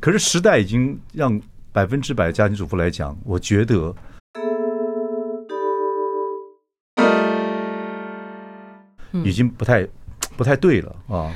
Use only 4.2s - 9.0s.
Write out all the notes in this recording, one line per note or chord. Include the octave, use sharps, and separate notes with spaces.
A#3 B3 G#4 A4 E5 E6
D#4 G4 A4 D5 B5
G3 A3 F4 A#4 D#5